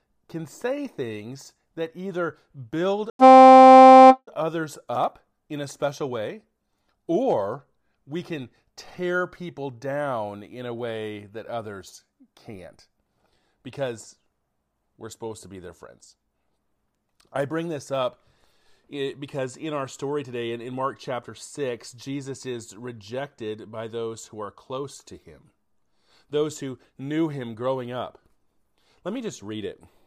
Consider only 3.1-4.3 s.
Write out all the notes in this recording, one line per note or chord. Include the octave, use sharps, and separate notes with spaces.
C4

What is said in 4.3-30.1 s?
others up in a special way or we can tear people down in a way that others can't because we're supposed to be their friends. I bring this up because in our story today, in, in Mark chapter 6, Jesus is rejected by those who are close to him, those who knew him growing up. Let me just read it.